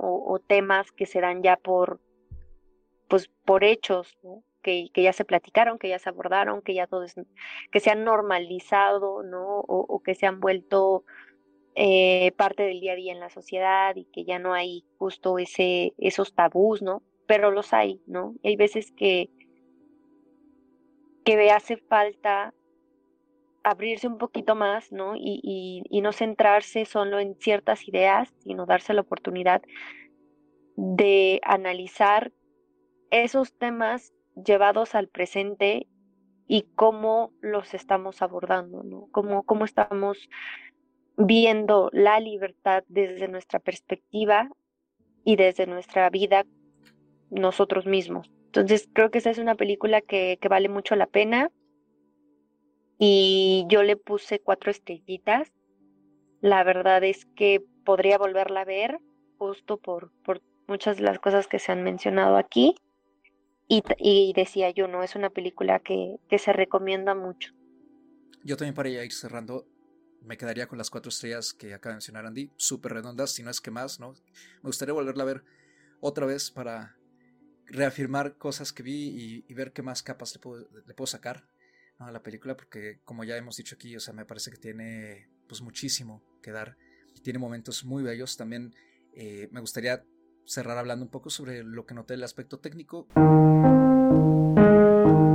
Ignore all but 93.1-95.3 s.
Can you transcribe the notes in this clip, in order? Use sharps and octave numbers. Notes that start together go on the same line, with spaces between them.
D#3
C4
D#3
G#3
D#3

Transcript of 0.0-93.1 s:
O, temas que se dan ya por, pues, por hechos, ¿no? Que, que, ya se platicaron, que ya se abordaron, que ya todo es, que se han normalizado, ¿no? O, o que se han vuelto eh, parte del día a día en la sociedad y que ya no hay justo ese, esos tabús, ¿no? pero los hay, ¿no? hay veces que, que hace falta abrirse un poquito más, ¿no? Y, no centrarse solo en ciertas ideas, sino darse la oportunidad de analizar esos temas llevados al presente y cómo los estamos abordando, ¿no? Cómo, cómo estamos viendo la libertad desde nuestra perspectiva y desde nuestra vida nosotros mismos, Entonces creo que esta es una película que, que vale mucho la pena. Y yo le puse cuatro estrellitas. La verdad es que podría volverla a ver justo por, por muchas de las cosas que se han mencionado aquí. Y, decía yo, no, es una película que, que se recomienda mucho. Yo también para ya ir cerrando, me quedaría con las cuatro estrellas que acaba de mencionar Andy, súper redondas, si no es que más, ¿no? Me gustaría volverla a ver otra vez para reafirmar cosas que vi y, ver qué más capas le puedo, sacar a la película, porque como ya hemos dicho aquí, o sea, me parece que tiene pues muchísimo que dar, tiene momentos muy bellos, también eh, me gustaría cerrar hablando un poco sobre lo que noté del aspecto técnico.